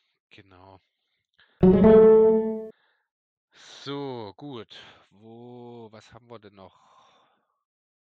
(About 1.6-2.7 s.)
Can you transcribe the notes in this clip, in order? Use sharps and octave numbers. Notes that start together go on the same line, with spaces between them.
F#3
G#3
A3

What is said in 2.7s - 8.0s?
So, gut. Wo, was haben wir denn noch?